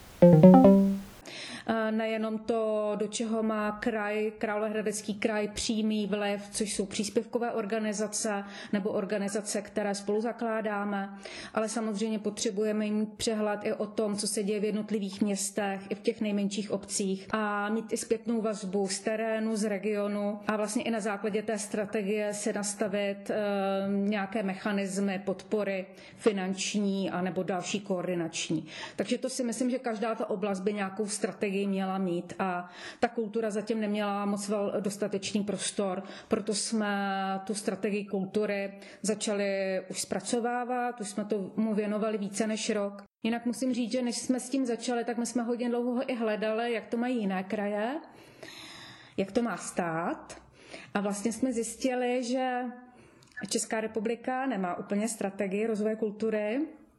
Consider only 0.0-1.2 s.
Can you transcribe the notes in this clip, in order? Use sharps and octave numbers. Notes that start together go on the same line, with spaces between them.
F3
D#3
F#3
C4
G3